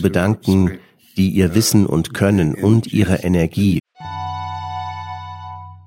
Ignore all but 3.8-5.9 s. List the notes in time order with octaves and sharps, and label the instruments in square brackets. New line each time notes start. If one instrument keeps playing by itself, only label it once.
[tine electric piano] F#2 D#3 [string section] F#5 [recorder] A5 [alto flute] B5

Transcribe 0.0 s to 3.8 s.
bedanken, die ihr Wissen und Können und ihre Energie